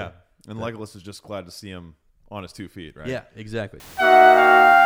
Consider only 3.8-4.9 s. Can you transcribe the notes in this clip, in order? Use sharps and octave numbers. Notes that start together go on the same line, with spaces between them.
A#3 D#4 F#4 E5 F#5
F5 G5